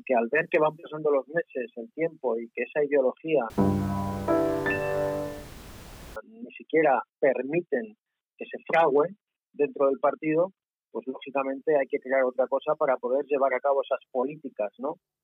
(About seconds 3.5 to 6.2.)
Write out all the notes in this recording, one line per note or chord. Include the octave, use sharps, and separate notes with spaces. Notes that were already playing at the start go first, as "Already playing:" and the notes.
C#2 G2
G2 D3 E4
A6 E7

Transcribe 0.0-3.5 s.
que al ver que van pasando los meses, el tiempo y que esa ideología